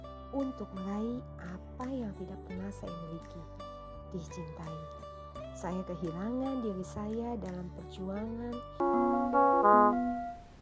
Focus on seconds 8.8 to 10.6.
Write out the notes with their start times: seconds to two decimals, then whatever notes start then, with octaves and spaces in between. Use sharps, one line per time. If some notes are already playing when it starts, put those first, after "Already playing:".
Already playing: C#4 F4
8.94 B3
9.13 F5
9.33 C#4 B4
9.53 F4
9.63 G#3
9.73 B3
9.93 F5